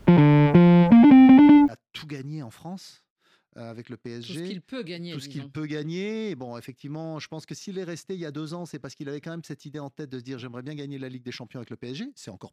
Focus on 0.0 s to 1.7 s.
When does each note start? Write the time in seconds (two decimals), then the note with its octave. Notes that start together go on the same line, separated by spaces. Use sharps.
0.08 F3
0.18 D3
0.55 F3
0.92 A#3
1.04 D4
1.11 C4
1.29 C4
1.39 D4
1.49 D4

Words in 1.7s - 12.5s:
a tout gagné en France euh, avec le PSG Tout ce qu'il peut gagner. tout ce qu'il peut gagner. Et Bon, effectivement, je pense que s'il est resté il y a deux ans, c'est parce qu'il avait quand même cette idée en tête de se dire j'aimerais bien gagner la Ligue des Champions avec le PSG. C'est encore